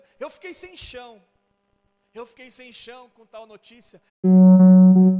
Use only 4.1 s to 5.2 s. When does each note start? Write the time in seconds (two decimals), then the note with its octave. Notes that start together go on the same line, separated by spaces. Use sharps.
4.24 F#3
4.59 F#3
4.95 F#3